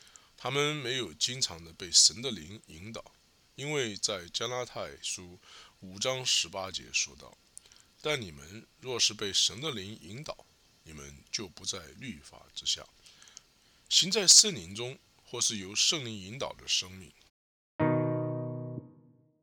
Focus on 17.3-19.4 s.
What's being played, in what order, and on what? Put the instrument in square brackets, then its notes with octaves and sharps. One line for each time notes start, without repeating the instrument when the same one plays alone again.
[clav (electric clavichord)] B2 D#3 D#4